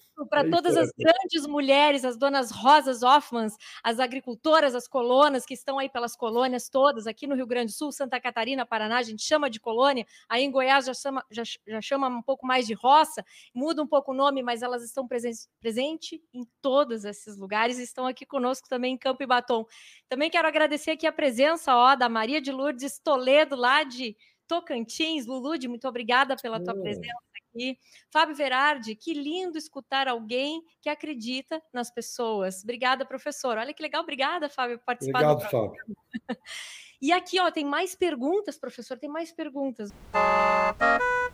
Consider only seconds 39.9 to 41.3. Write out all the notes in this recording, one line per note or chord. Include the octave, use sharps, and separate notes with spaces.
F#3 G#3 G#4 A5
A#3 C#4 D#5
B4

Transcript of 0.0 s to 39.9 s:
para todas as grandes mulheres, as donas Rosas Hoffmans, as agricultoras, as colonas que estão aí pelas colônias todas, aqui no Rio Grande do Sul, Santa Catarina, Paraná, a gente chama de colônia, aí em Goiás já chama, já, já chama um pouco mais de roça, muda um pouco o nome, mas elas estão presentes presente em todos esses lugares e estão aqui conosco também em Campo e Batom. Também quero agradecer aqui a presença ó, da Maria de Lourdes Toledo, lá de Tocantins. Lulude, muito obrigada pela tua oh. presença aqui. Fábio Verardi, que lindo escutar alguém que acredita nas pessoas. Obrigada, professor. Olha que legal, obrigada, Fábio, por participar. Obrigado, Fábio. E aqui, ó, tem mais perguntas, professor, tem mais perguntas.